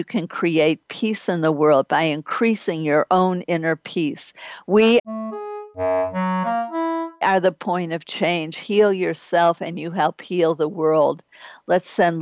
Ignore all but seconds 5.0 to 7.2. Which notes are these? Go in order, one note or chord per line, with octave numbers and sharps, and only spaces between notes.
A3
G#4
F#2
F#3
A#3
E4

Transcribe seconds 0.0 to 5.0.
can create peace in the world by increasing your own inner peace. We